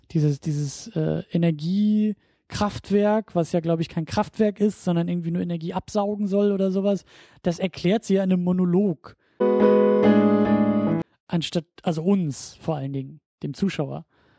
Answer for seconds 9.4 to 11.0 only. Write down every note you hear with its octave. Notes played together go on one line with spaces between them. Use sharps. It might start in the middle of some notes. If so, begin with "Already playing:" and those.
Already playing: G#3 B3 F#4 B4
G#3 B3 F#4 B4
A2 G#3 D4 G#4
A2 G#3 D4 G#4
E3